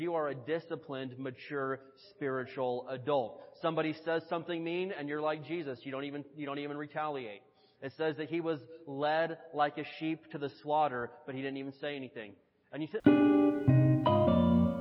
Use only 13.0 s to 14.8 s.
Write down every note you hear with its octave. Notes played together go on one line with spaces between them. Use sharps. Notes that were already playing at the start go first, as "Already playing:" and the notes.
D4 G4 G#4 D5
C3 D#4
G#2 F4 D#5 B5
F2 A#3 C#5 D5